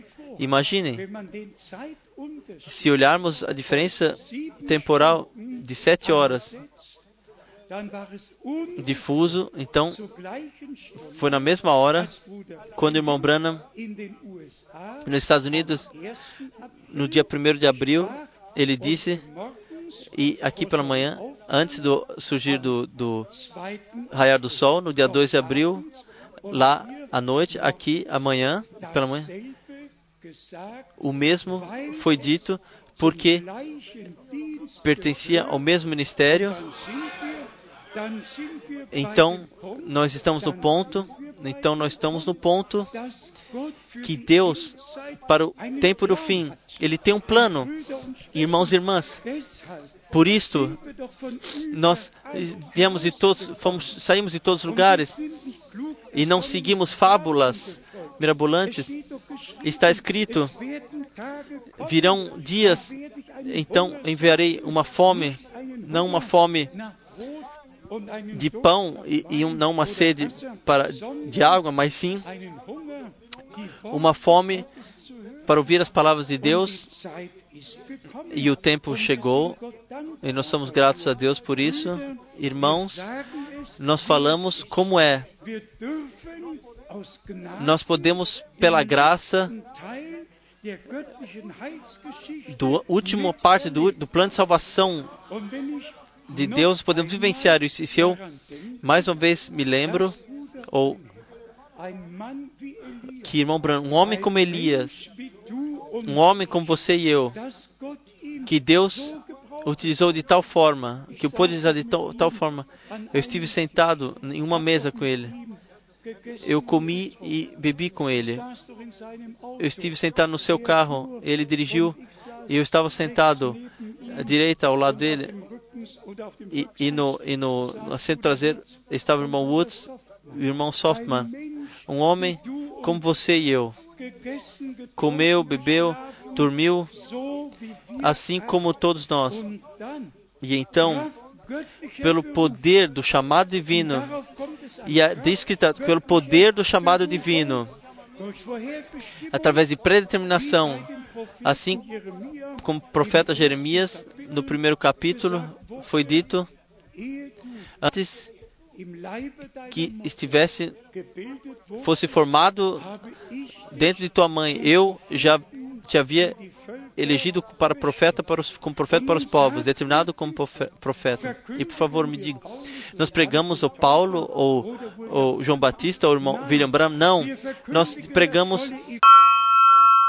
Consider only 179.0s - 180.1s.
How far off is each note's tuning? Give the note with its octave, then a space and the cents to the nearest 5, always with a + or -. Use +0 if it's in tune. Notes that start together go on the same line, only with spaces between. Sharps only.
C#6 +0 E6 +45